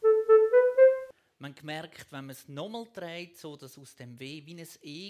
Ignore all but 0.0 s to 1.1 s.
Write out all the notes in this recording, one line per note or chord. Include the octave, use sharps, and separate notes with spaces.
A4
A4
B4
C5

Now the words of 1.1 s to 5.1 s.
Man merkt, wenn man es nochmal dreht, so dass aus dem W wie ein E